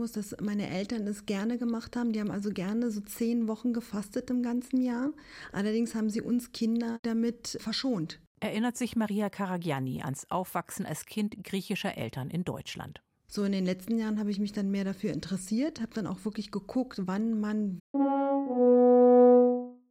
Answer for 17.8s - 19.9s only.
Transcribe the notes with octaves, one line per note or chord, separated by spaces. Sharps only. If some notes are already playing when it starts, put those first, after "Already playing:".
C#4
B3